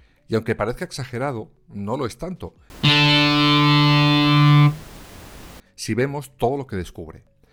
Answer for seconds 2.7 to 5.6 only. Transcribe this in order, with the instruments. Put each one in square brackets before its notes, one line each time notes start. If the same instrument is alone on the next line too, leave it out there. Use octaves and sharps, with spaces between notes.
[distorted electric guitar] D3 D4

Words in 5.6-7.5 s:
si vemos todo lo que descubre